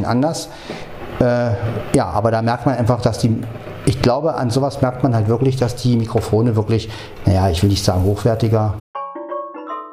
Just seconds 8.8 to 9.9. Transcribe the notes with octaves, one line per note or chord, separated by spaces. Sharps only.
C#5 G#5 B5 C#6
E4 F4 D5
F4 C#5 D5 C#6
D#4 B4 B5
A4 E5 C6 D#6 E6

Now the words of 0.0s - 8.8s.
anders. Äh, ja, aber da merkt man einfach, dass die ich glaube, an sowas merkt man halt wirklich, dass die Mikrofone wirklich, naja, ich will nicht sagen hochwertiger,